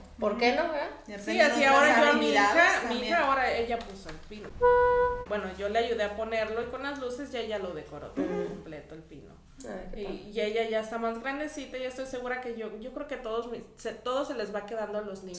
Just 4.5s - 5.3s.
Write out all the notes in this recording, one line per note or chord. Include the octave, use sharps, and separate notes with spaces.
B4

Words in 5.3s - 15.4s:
Bueno, yo le ayudé a ponerlo y con las luces ya ella lo decoró todo completo el pino. y, ella ya está más grandecita y estoy segura que yo, yo creo que todos, se, todos se les va quedando a los niños.